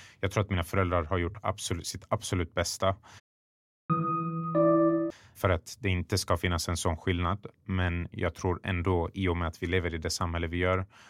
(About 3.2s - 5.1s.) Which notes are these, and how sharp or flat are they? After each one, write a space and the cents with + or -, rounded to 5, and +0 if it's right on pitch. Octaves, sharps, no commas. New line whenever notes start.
E3 +0 D#6 +0
E4 +0 D5 +0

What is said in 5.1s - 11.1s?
för att det inte ska finnas en sån skillnad. Men jag tror ändå, i och med att vi lever i det samhälle vi gör